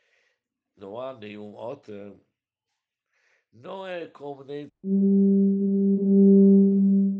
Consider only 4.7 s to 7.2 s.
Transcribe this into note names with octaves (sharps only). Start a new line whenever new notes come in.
G3
G3
G3
G3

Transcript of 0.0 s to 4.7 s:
não há nenhum outro, não é como nem